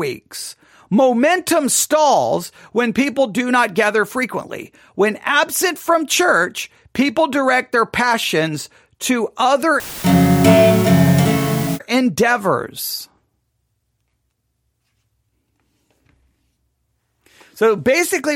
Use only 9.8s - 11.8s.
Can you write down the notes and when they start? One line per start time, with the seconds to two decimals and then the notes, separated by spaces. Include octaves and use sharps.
10.04 F2 C#3 F#3
10.44 A2 F#3 A3
10.85 F#2 C#3 F3
11.18 A#3
11.25 F2 C#3 E3 A3